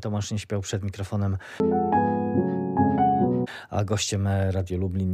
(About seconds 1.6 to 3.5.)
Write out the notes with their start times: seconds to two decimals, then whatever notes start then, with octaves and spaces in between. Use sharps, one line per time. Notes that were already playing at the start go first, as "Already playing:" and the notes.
Already playing: F2 F3 G#3 A4
1.71 F#5
1.92 G#2 F3 B3 G#5
2.34 C#3 F#3 A3
2.77 F2 C#3 G#3 G#5
2.98 F#5
3.19 B2 F#3 B3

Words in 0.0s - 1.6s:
Tomasz nie śpiał przed mikrofonem,